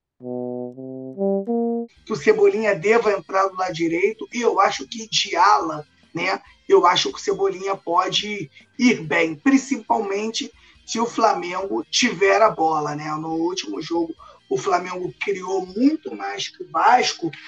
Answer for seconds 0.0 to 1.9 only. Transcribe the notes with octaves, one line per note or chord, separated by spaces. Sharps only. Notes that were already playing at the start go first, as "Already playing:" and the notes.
B2
C3
G3
A#3